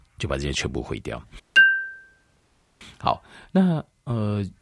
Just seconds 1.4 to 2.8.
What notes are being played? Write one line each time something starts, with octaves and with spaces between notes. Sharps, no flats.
G6 F7